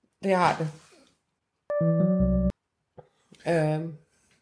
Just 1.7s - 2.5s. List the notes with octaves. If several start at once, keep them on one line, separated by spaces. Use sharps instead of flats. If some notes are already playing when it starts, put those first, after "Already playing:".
Already playing: D5
E3
F#3
C2